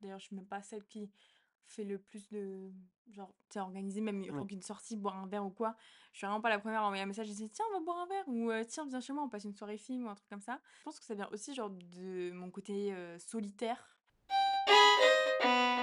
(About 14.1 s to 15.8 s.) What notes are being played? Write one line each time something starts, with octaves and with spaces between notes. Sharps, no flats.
G5
G#4 B5
C5 D#5
B3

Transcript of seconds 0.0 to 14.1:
D'ailleurs, je suis même pas celle qui fait le plus de genre, tu sais, organiser même une sortie, boire un verre ou quoi. Je suis vraiment pas la première à envoyer un message et dire: «Tiens, on va boire un verre» ou «Tiens, viens chez moi, on passe une soirée film» ou un truc comme ça. Je pense que ça vient aussi genre de mon côté, solitaire.